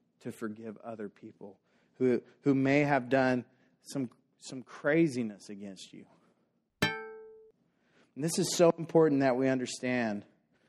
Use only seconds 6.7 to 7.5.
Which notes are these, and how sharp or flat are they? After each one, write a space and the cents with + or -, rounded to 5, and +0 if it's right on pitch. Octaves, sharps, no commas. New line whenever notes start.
A4 +0 G5 +0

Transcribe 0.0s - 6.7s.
to forgive other people who, who may have done some, some craziness against you.